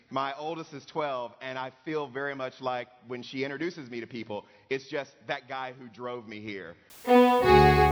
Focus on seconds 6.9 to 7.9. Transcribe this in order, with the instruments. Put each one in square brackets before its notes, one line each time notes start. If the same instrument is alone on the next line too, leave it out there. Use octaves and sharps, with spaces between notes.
[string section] B3
D2 F#4 G#4